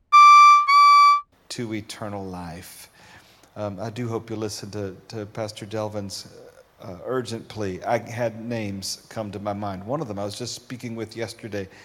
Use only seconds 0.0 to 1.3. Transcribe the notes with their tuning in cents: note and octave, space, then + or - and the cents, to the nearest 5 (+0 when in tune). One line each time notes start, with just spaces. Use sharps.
D6 -5
D6 -25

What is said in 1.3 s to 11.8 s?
to eternal life. Um, I do hope you listen to, to Pastor Delvin's uh, urgent plea. I had names come to my mind. One of them I was just speaking with yesterday.